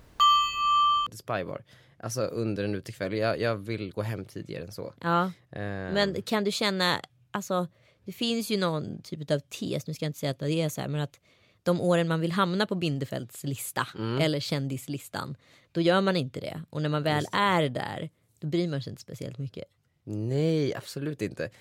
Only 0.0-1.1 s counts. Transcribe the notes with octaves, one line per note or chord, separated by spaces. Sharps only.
D6 G7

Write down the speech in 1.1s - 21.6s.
till Spybar. Alltså under en utekväll, jag, jag vill gå hem tidigare än så. Ja, Eh, men kan du känna, alltså det finns ju någon typ av tes, nu ska jag inte säga att det är så här, men att de åren man vill hamna på Bindefelds lista eller kändislistan, då gör man inte det. Och när man väl är där, då bryr man sig inte speciellt mycket. Nej, absolut inte.